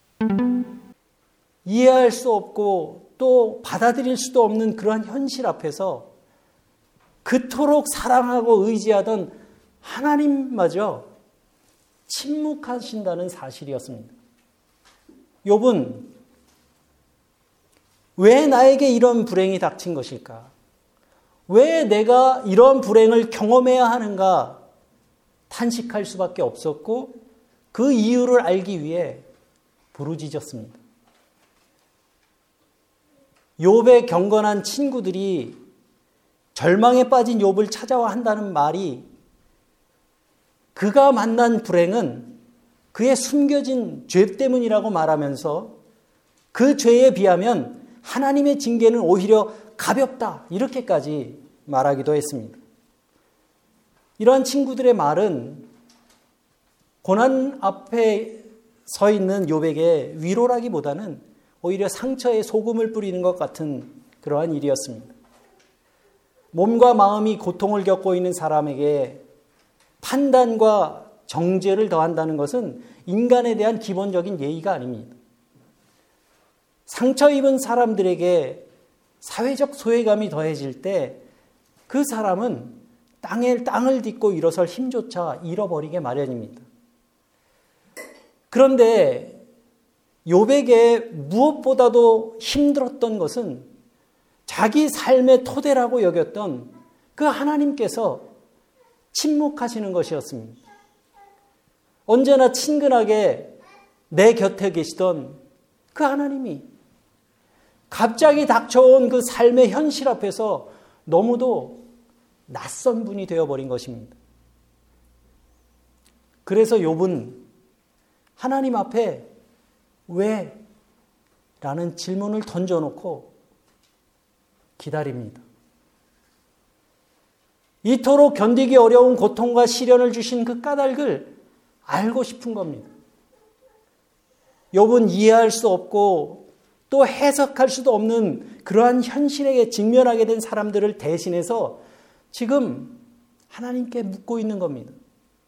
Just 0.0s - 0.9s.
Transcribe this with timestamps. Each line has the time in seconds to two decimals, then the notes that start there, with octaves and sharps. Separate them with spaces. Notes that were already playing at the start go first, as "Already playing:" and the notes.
0.21 A3
0.30 G3
0.39 B3